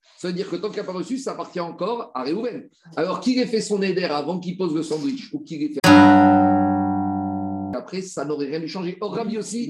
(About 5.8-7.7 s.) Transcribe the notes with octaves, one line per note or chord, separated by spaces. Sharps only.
G2 F#3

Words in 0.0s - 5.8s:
ça veut dire que tant qu'il n'a pas reçu, ça appartient encore à Réhouven. Alors qu'il ait fait son éder avant qu'il pose le sandwich ou qu'il ait fait